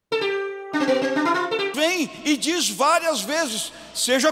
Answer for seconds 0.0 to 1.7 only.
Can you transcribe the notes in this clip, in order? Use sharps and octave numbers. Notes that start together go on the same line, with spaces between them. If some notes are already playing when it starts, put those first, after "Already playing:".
A4
G4
D4
C4
B3
C4
D4
E4
F4
A4
G4